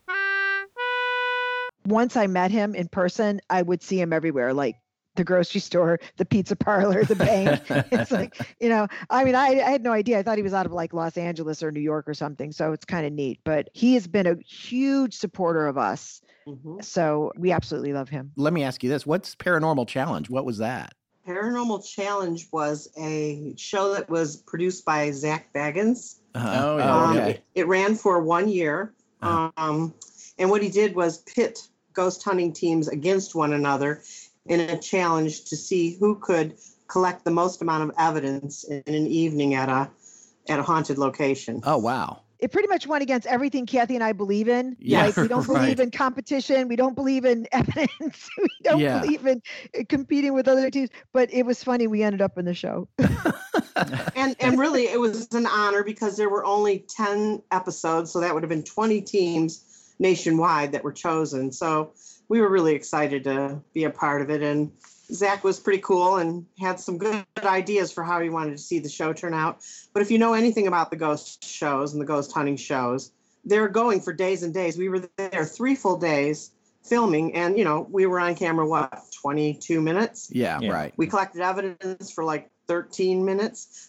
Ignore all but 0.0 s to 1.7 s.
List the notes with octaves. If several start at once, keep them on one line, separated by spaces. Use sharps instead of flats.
F#4
G4
B4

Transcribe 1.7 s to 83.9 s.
Once I met him in person, I would see him everywhere, like the grocery store, the pizza parlor, the bank. it's like, you know, I mean, I, I had no idea. I thought he was out of like Los Angeles or New York or something. So it's kind of neat. But he has been a huge supporter of us. Mhm. So we absolutely love him. Let me ask you this. What's Paranormal Challenge? What was that? Paranormal Challenge was a show that was produced by Zak Bagans. Uh-huh. Oh, yeah, Um, okay. it, it ran for one year. Uh-huh. Um, and what he did was pit ghost hunting teams against one another in a challenge to see who could collect the most amount of evidence in an evening at a at a haunted location. Oh, wow. It pretty much went against everything Cathi and I believe in. Yeah, like we don't right. believe in competition. We don't believe in evidence. we don't Yeah. believe in uh, competing with other teams. But it was funny. We ended up in the show. and and really it was an honor because there were only 10 episodes so that would have been 20 teams nationwide that were chosen so we were really excited to be a part of it and zak was pretty cool and had some good ideas for how he wanted to see the show turn out but if you know anything about the ghost shows and the ghost hunting shows they're going for days and days we were there three full days filming and you know we were on camera what 22 minutes Yeah, Yeah. right. we collected evidence for like 13 minutes.